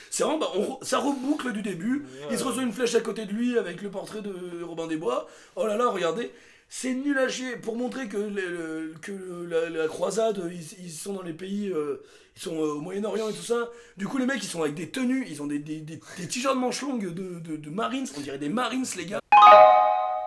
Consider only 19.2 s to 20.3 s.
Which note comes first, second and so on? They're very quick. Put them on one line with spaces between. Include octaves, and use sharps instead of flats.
G#5 C6 D#6 F#5 D#5